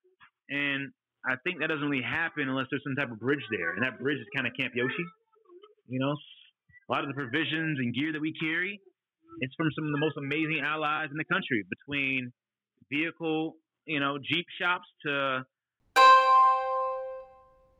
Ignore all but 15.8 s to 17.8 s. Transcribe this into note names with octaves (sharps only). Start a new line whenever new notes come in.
C5 G5